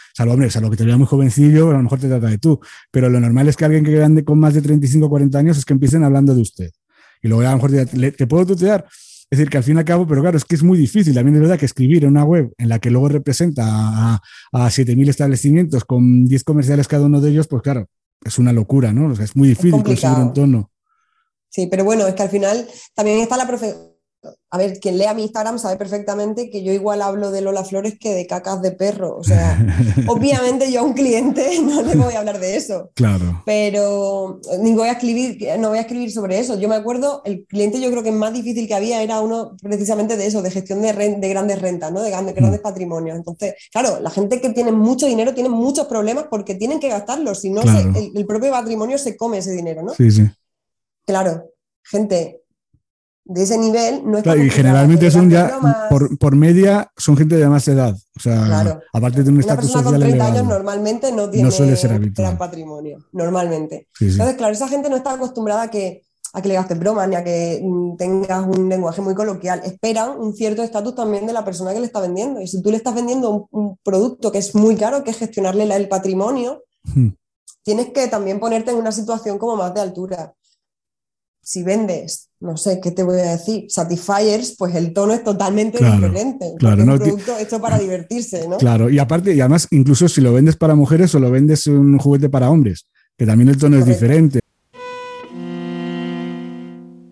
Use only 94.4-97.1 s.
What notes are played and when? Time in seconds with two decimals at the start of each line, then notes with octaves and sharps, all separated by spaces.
94.77 B4
95.30 F3 B3